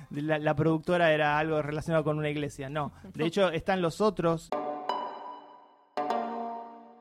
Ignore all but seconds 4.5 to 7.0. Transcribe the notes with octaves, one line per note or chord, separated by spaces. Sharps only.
D3
B5
D3
A#3